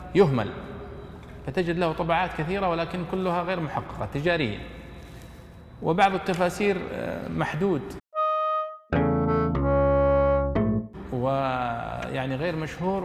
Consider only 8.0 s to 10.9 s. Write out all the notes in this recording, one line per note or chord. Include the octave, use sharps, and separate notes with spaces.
D#5
E2 C#3 A3
A3
C#2 C#4
A#1 G#2 A3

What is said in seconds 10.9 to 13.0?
ويعني غير مشهور